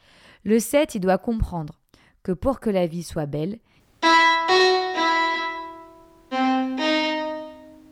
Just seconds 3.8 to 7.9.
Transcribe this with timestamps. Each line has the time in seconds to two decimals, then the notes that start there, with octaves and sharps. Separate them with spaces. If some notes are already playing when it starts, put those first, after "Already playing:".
4.03 E4
4.48 F#4
4.94 E4
6.32 C4
6.78 D#4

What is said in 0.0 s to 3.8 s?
Le 7, il doit comprendre que pour que la vie soit belle,